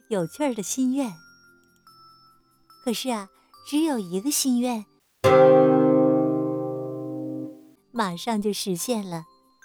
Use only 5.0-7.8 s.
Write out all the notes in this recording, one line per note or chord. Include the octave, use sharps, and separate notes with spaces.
C3 D#3